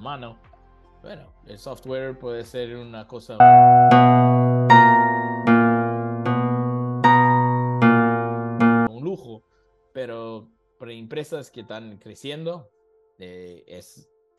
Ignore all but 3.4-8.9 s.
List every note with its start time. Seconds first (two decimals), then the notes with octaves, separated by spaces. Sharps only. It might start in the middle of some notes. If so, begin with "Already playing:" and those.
Already playing: B2 E5 F#5
3.91 B2
4.69 A#2 A#5
5.47 A#2
6.25 B2
7.04 B2 A#5
7.82 A#2
8.60 A#2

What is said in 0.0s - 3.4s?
mano, bueno, el software puede ser una cosa,